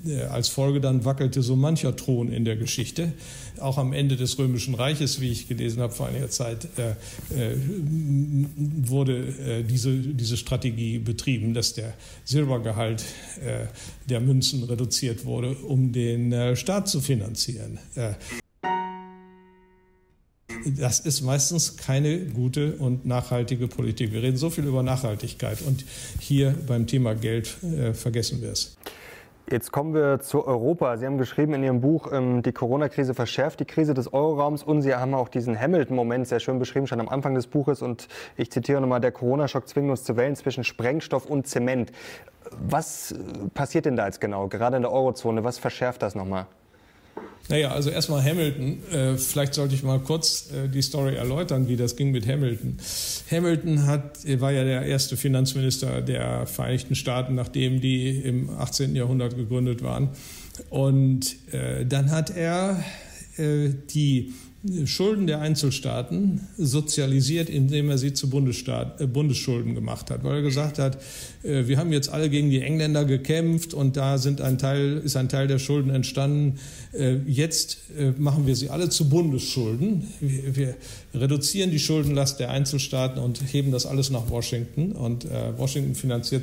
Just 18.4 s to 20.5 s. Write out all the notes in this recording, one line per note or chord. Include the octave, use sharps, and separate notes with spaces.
F#3 F#5 A#5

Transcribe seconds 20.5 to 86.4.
das ist meistens keine gute und nachhaltige Politik. Wir reden so viel über Nachhaltigkeit und hier beim Thema Geld äh, vergessen wir es. Jetzt kommen wir zu Europa. Sie haben geschrieben in Ihrem Buch, ähm, die Corona-Krise verschärft die Krise des Euroraums und Sie haben auch diesen Hamilton-Moment sehr schön beschrieben, schon am Anfang des Buches. Und ich zitiere nochmal, der Corona-Schock zwingt uns zu wählen zwischen Sprengstoff und Zement. Was passiert denn da jetzt genau, gerade in der Eurozone? Was verschärft das nochmal? Naja, also erstmal Hamilton. Äh, vielleicht sollte ich mal kurz äh, die Story erläutern, wie das ging mit Hamilton. Hamilton hat, war ja der erste Finanzminister der Vereinigten Staaten, nachdem die im 18. Jahrhundert gegründet waren. Und äh, dann hat er die Schulden der Einzelstaaten sozialisiert, indem er sie zu Bundesstaat, äh, Bundesschulden gemacht hat, weil er gesagt hat, äh, wir haben jetzt alle gegen die Engländer gekämpft und da sind ein Teil, ist ein Teil der Schulden entstanden. Äh, jetzt äh, machen wir sie alle zu Bundesschulden. Wir, wir, reduzieren die Schuldenlast der Einzelstaaten und heben das alles nach Washington und äh, Washington finanziert